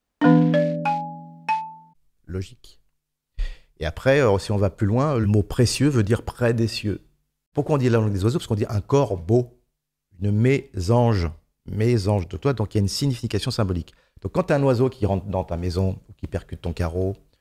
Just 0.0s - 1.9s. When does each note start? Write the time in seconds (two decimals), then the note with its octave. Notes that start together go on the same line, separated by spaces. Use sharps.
0.21 E3 B3 D4
0.54 D5
0.85 G#5
1.49 A5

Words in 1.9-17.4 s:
logique. Et après, euh, si on va plus loin, le mot précieux veut dire près des cieux. Pourquoi on dit la langue des oiseaux? Parce qu'on dit un corps beau, une mésange, mésange de toi. Donc il y a une signification symbolique. Donc quand as un oiseau qui rentre dans ta maison ou qui percute ton carreau,